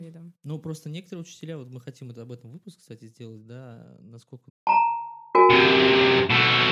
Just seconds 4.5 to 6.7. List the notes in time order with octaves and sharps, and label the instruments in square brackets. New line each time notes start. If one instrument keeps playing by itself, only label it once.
[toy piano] A5 A#5
F#4 A#4 G#5
[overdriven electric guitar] F#2 C3
B2 A4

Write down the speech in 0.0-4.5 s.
видом. Ну, просто некоторые учителя, вот мы хотим это об этом выпуск, кстати, сделать, да, насколько